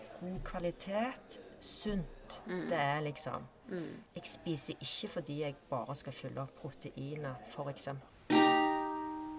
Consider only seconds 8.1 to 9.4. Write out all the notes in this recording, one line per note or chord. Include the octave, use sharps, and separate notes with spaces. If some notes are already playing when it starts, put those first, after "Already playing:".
D#4 G4 A#5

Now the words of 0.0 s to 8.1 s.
god kvalitet, sunt. Det er liksom Mm. Jeg spiser ikke fordi jeg bare skal fylle opp proteiner, f.eks.